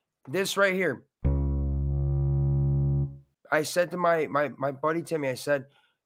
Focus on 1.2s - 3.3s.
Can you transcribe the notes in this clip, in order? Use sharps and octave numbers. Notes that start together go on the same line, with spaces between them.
C#2 C#3